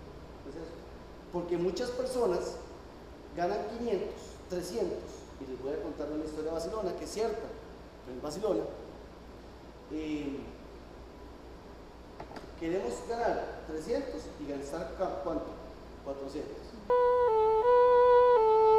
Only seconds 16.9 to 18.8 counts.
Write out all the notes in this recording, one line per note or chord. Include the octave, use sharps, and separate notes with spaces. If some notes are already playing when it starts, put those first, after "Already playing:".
Already playing: B4
A4
B4
A4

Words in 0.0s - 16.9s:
no es eso. Porque muchas personas ganan 500, 300, y les voy a contar una historia de Barcelona que es cierta, pero en Barcelona, queremos ganar 300 y gastar cuánto? 400.